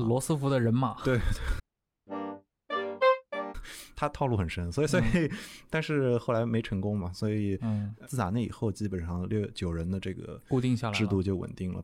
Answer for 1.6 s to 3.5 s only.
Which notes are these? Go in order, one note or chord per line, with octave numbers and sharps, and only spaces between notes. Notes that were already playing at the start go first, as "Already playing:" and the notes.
G2 G3 A#3 D4
G2 G3 A#3 D4 D5
C5
G3 A#3 D4 D5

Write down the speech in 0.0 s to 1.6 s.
罗斯福的人马，对，